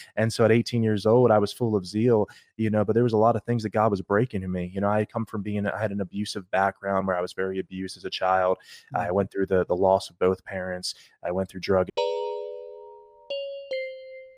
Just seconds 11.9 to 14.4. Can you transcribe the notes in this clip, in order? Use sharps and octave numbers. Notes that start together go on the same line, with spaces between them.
G#4 B4 D5 A#5
C#5 F7
C5 C7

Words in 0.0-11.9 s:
And so at 18 years old i was full of zeal you know, but there was a lot of things that God was breaking in me. You know, I come from being, I had an abusive background where I was very abused as a child. Mm-hmm. I went through the the loss of both parents. I went through drug